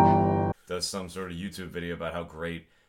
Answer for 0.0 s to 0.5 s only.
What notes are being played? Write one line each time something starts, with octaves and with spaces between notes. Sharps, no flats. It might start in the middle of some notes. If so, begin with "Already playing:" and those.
Already playing: G1 G2 E3 G5 A#5